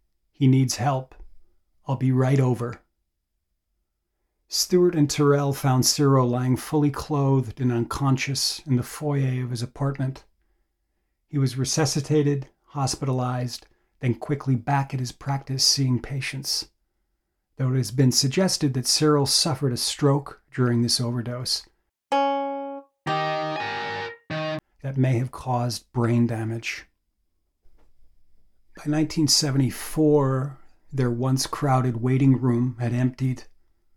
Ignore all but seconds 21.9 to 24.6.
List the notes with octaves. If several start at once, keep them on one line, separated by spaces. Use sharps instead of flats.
C#4
D#3 D#4 G4
A#4 G#5
D#3